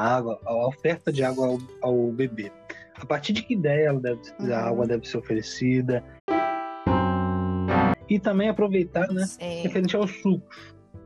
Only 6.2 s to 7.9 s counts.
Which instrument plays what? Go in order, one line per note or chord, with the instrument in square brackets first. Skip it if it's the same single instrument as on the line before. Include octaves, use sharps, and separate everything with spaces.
[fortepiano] E4 G4
[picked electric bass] F#2 [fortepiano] C4
[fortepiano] B1 F2 G3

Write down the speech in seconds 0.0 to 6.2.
água, a oferta de água ao, ao bebê a partir de que ideia ela deve, uhum. a água deve ser oferecida